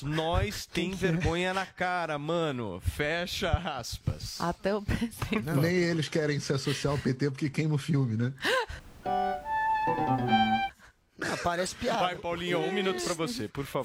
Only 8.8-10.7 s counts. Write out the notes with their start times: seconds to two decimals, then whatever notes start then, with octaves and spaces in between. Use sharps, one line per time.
9.05 G3 F#5
9.46 A5
9.87 E3
9.98 D#3
10.07 C3
10.18 B2
10.28 A2 G5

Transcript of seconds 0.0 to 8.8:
Nós tem vergonha na cara, mano. Fecha aspas. Até eu pensei. Nem eles querem se associar ao PT porque queima o filme, né?